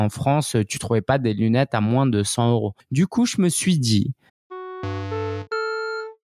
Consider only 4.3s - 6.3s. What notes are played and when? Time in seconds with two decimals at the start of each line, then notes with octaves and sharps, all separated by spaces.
4.51 F#4
4.83 G2
5.11 A4
5.52 A4 F6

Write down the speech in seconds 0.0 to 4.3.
En France, tu trouvais pas des lunettes à moins de 100 euros. Du coup, je me suis dit,